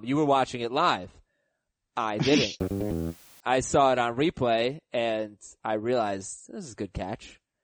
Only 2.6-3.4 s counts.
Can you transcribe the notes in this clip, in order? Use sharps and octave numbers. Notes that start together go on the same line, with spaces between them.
F#2
G2
G#2
E2